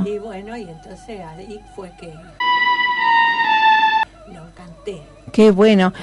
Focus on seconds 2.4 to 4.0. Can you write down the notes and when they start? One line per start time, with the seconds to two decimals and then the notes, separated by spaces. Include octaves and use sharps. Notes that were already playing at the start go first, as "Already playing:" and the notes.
Already playing: B5
3.00 A#5
3.47 A5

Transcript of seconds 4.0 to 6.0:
lo canté. Qué bueno.